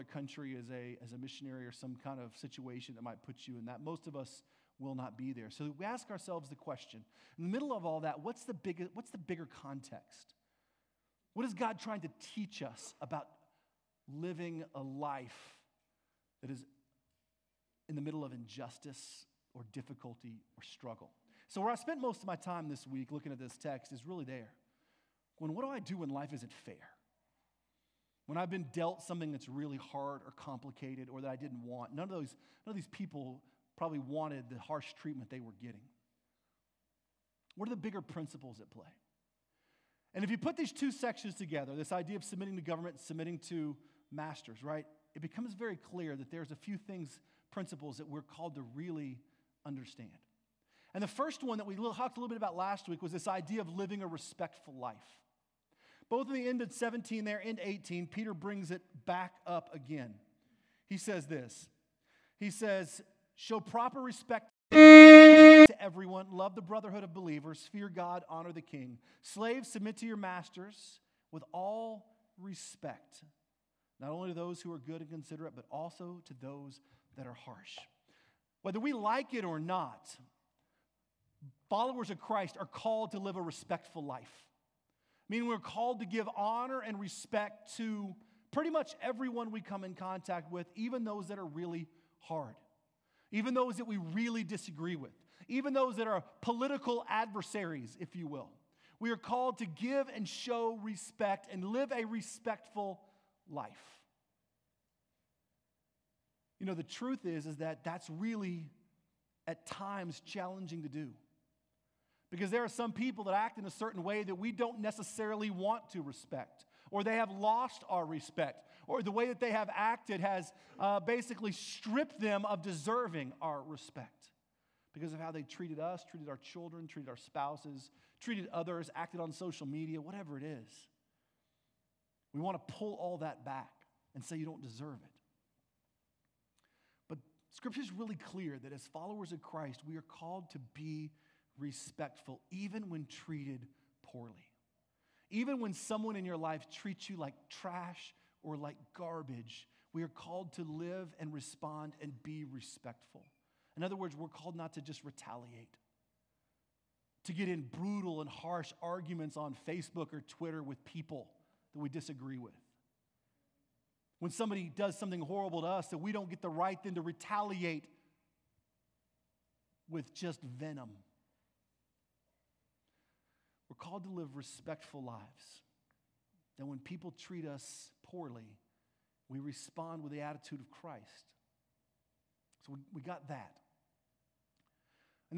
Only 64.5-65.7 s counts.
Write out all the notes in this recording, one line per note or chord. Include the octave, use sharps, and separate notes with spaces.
D#4
D#4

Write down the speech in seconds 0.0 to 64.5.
country as a, as a missionary or some kind of situation that might put you in that. Most of us will not be there. So we ask ourselves the question in the middle of all that, what's the, big, what's the bigger context? What is God trying to teach us about living a life that is in the middle of injustice or difficulty or struggle? So, where I spent most of my time this week looking at this text is really there. When what do I do when life isn't fair? When I've been dealt something that's really hard or complicated or that I didn't want, none of those, none of these people probably wanted the harsh treatment they were getting. What are the bigger principles at play? And if you put these two sections together, this idea of submitting to government submitting to masters, right? It becomes very clear that there's a few things, principles that we're called to really understand. And the first one that we talked a little bit about last week was this idea of living a respectful life. Both in the end of 17 there and 18, Peter brings it back up again. He says this He says, Show proper respect